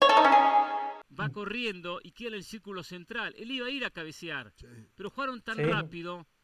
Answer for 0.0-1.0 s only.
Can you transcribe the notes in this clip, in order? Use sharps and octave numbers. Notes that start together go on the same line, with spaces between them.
C#5
A4
D#4
C#4
G#4